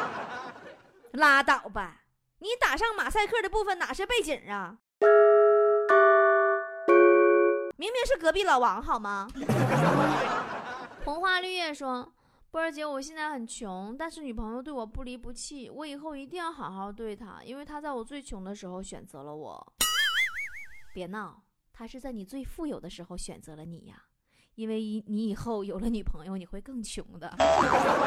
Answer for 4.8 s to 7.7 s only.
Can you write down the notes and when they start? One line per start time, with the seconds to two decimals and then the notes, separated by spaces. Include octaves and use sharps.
5.02 G#4 E5 E6 F6 G#6
5.89 G4 E5 C#6 D6 F#6 A6
6.88 F4 G#4 C#5 C#6 F#6 D7